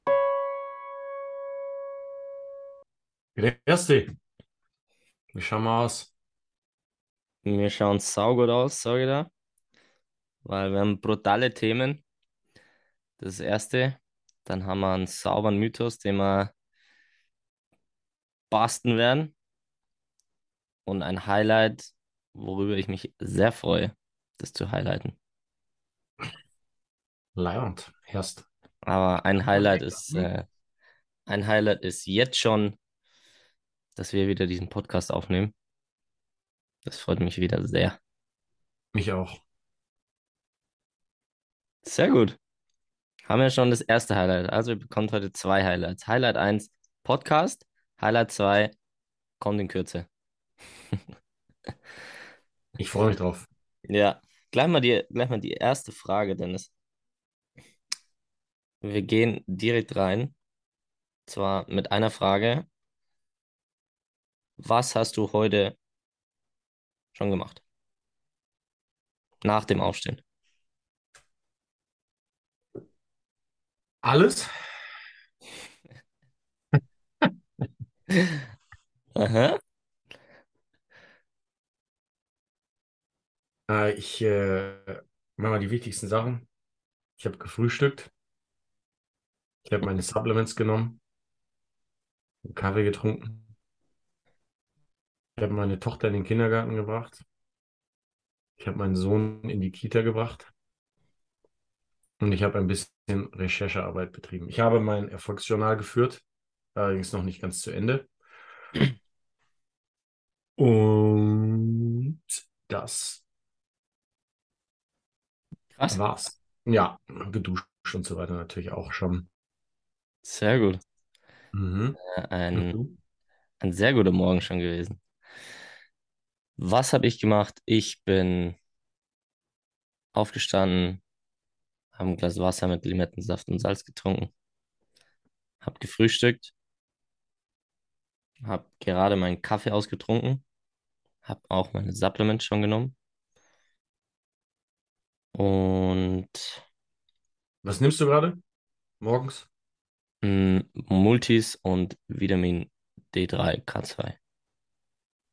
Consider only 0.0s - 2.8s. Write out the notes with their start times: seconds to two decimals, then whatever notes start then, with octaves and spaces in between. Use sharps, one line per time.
0.07 C#5 B5